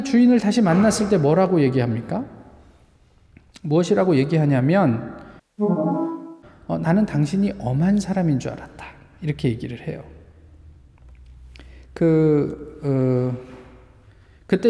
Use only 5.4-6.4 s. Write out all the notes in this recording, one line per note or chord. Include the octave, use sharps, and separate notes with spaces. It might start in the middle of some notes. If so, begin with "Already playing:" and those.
G#3
F3
D#3
C#4
E4